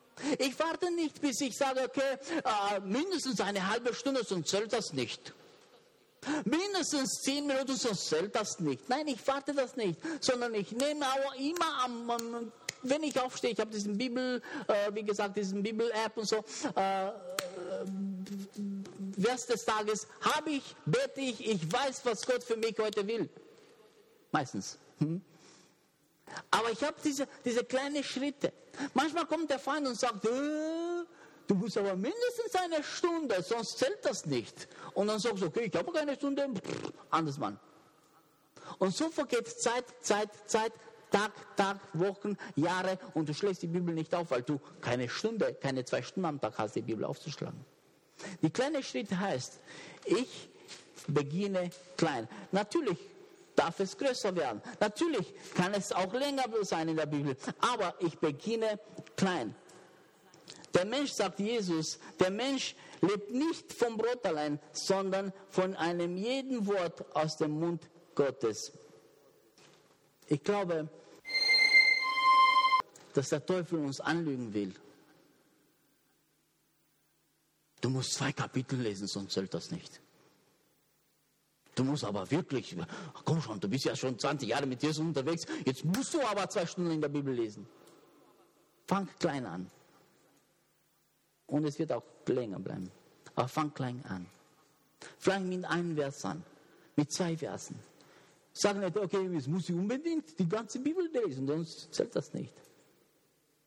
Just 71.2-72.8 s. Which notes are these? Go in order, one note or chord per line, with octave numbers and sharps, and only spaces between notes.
C7
C6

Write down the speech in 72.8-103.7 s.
dass der Teufel uns anlügen will. Du musst zwei Kapitel lesen, sonst zählt das nicht. Du musst aber wirklich, komm schon, du bist ja schon 20 Jahre mit Jesus unterwegs, jetzt musst du aber zwei Stunden in der Bibel lesen. Fang klein an. Und es wird auch länger bleiben. Aber fang klein an. Fang mit einem Vers an, mit zwei Versen. Sag nicht, okay, jetzt muss ich unbedingt die ganze Bibel lesen, sonst zählt das nicht.